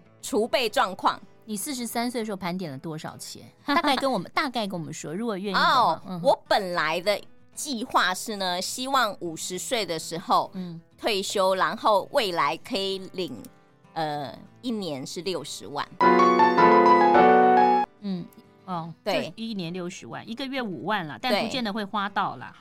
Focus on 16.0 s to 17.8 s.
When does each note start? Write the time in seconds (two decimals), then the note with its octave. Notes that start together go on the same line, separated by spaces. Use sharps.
16.01 F#3 B3 F4 G#4 B5
16.19 C#6
16.39 A5
16.57 F3 G#3 B3 F4 A4 B5
16.72 B5
16.86 B5
17.01 G#5
17.14 F#3 B3 F#4 A4 D5 F#5
17.29 F#5
17.43 F#5
17.57 G#5